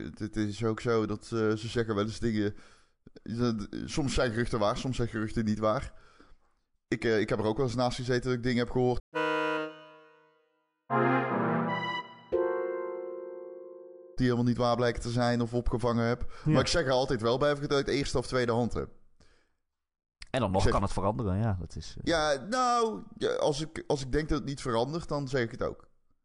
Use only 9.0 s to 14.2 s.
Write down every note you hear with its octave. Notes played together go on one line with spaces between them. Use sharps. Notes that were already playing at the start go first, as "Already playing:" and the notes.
D#3 B4
C3 A#3 C4 F4 G#4
A#2 E3 G3
B5
F4 F#4 A4 A#4 C5